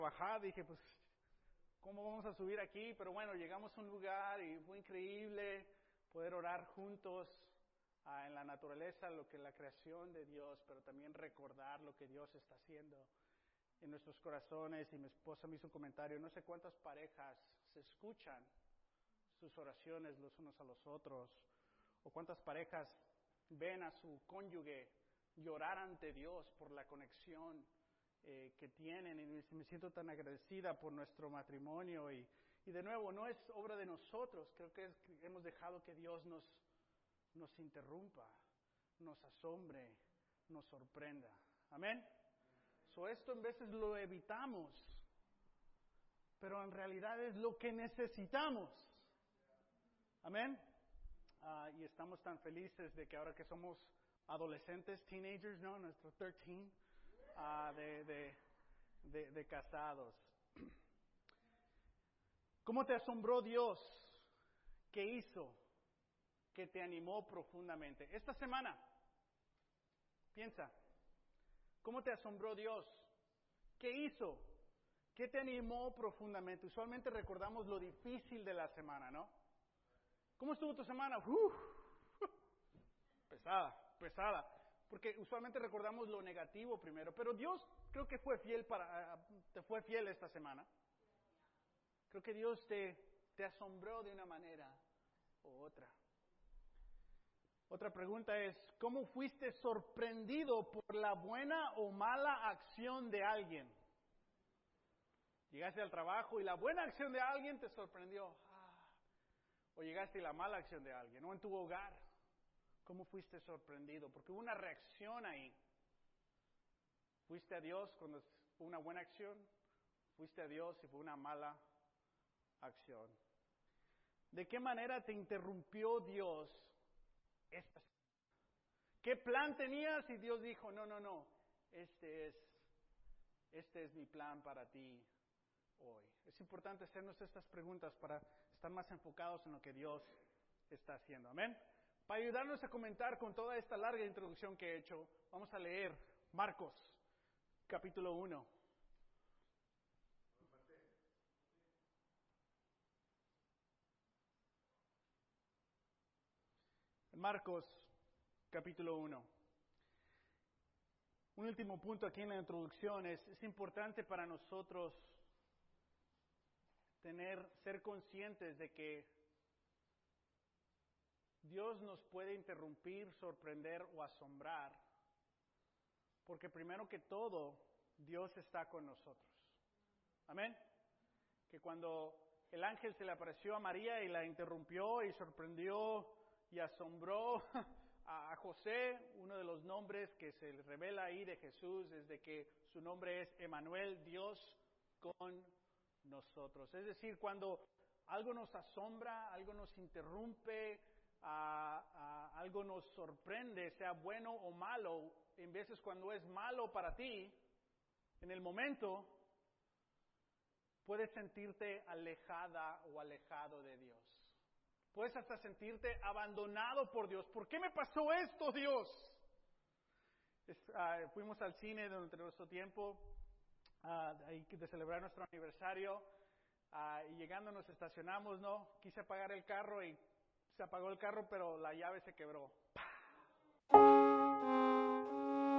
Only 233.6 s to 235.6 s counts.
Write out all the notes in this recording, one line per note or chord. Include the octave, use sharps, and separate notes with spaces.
C#4 G#4
C4
C#4